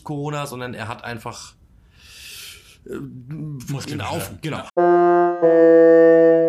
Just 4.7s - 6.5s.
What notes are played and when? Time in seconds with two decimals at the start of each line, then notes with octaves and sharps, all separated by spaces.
4.77 F3
5.43 E3